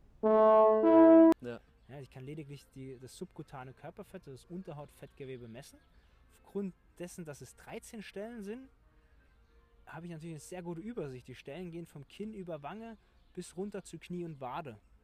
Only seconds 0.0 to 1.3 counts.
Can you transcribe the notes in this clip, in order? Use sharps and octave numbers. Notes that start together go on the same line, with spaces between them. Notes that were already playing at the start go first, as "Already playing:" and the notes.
A3
E4